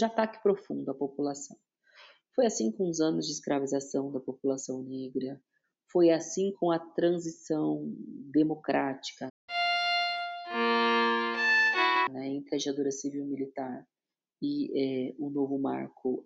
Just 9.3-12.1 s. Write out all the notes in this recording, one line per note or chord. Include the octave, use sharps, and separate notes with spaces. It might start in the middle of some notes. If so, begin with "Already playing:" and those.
F5
A#3 F4
A5
E4 F#4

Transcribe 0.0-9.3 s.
de ataque profundo à população. Foi assim com os anos de escravização da população negra, foi assim com a transição democrática